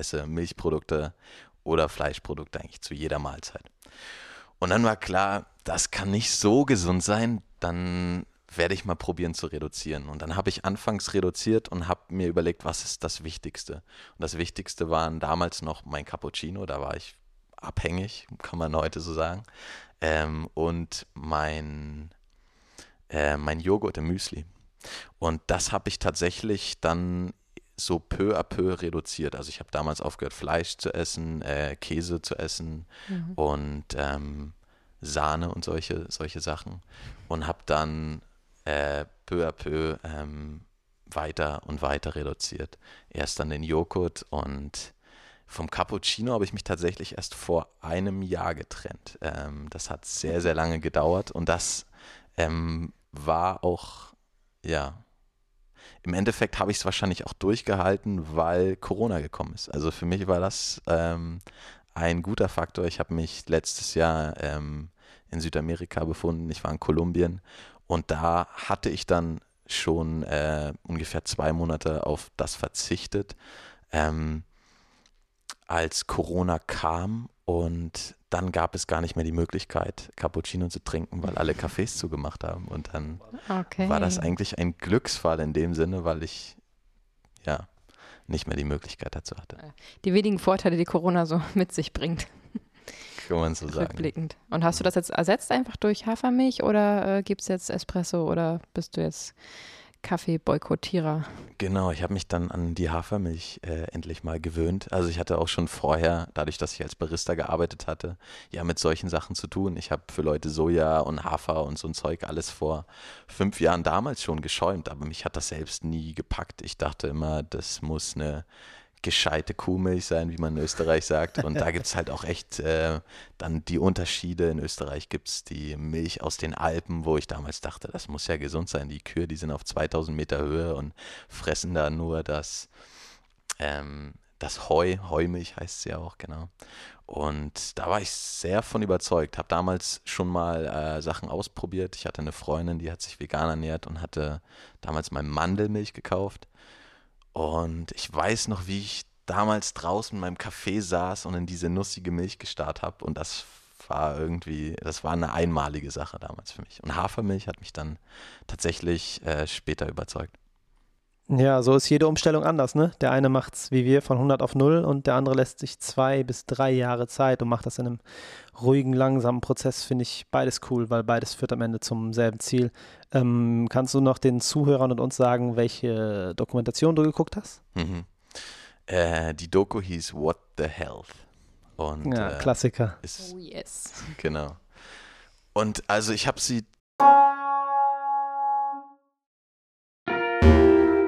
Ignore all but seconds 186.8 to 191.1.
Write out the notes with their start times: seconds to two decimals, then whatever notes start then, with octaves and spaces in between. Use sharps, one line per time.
187.00 C#4 C#6
190.08 F4 A#4
190.42 D#2 E4 G4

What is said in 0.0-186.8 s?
esse Milchprodukte oder Fleischprodukte eigentlich zu jeder Mahlzeit. Und dann war klar, das kann nicht so gesund sein, dann werde ich mal probieren zu reduzieren. Und dann habe ich anfangs reduziert und habe mir überlegt, was ist das Wichtigste. Und das Wichtigste waren damals noch mein Cappuccino, da war ich abhängig, kann man heute so sagen. Ähm, und mein, äh, mein Joghurt im Müsli. Und das habe ich tatsächlich dann so peu à peu reduziert. Also ich habe damals aufgehört, Fleisch zu essen, äh, Käse zu essen mhm. und ähm, Sahne und solche, solche Sachen. Und habe dann äh, peu à peu ähm, weiter und weiter reduziert. Erst dann den Joghurt und vom Cappuccino habe ich mich tatsächlich erst vor einem Jahr getrennt. Ähm, das hat sehr, sehr lange gedauert und das ähm, war auch, ja, im Endeffekt habe ich es wahrscheinlich auch durchgehalten, weil Corona gekommen ist. Also für mich war das ähm, ein guter Faktor. Ich habe mich letztes Jahr ähm, in Südamerika befunden. Ich war in Kolumbien und da hatte ich dann schon äh, ungefähr zwei Monate auf das verzichtet. Ähm, als Corona kam und dann gab es gar nicht mehr die Möglichkeit, Cappuccino zu trinken, weil alle Cafés zugemacht haben. Und dann okay. war das eigentlich ein Glücksfall in dem Sinne, weil ich ja nicht mehr die Möglichkeit dazu hatte. Die wenigen Vorteile, die Corona so mit sich bringt. Kann man so sagen. Rückblickend. Und hast du das jetzt ersetzt einfach durch Hafermilch oder äh, gibt es jetzt Espresso oder bist du jetzt Kaffee-Boykottierer. Genau, ich habe mich dann an die Hafermilch äh, endlich mal gewöhnt. Also ich hatte auch schon vorher, dadurch, dass ich als Barista gearbeitet hatte, ja mit solchen Sachen zu tun. Ich habe für Leute Soja und Hafer und so ein Zeug alles vor fünf Jahren damals schon geschäumt, aber mich hat das selbst nie gepackt. Ich dachte immer, das muss eine gescheite Kuhmilch sein, wie man in Österreich sagt. Und da gibt es halt auch echt äh, dann die Unterschiede. In Österreich gibt es die Milch aus den Alpen, wo ich damals dachte, das muss ja gesund sein. Die Kühe, die sind auf 2000 Meter Höhe und fressen da nur das, ähm, das Heu. Heumilch heißt es ja auch, genau. Und da war ich sehr von überzeugt. Habe damals schon mal äh, Sachen ausprobiert. Ich hatte eine Freundin, die hat sich vegan ernährt und hatte damals mal Mandelmilch gekauft. Und ich weiß noch, wie ich damals draußen in meinem Café saß und in diese nussige Milch gestarrt habe. Und das war irgendwie, das war eine einmalige Sache damals für mich. Und Hafermilch hat mich dann tatsächlich äh, später überzeugt. Ja, so ist jede Umstellung anders, ne? Der eine macht es wie wir von 100 auf 0 und der andere lässt sich zwei bis drei Jahre Zeit und macht das in einem ruhigen, langsamen Prozess. Finde ich beides cool, weil beides führt am Ende zum selben Ziel. Ähm, kannst du noch den Zuhörern und uns sagen, welche Dokumentation du geguckt hast? Mhm. Äh, die Doku hieß What the Health. Und, ja, äh, Klassiker. Ist, oh yes. Genau. Und also ich habe sie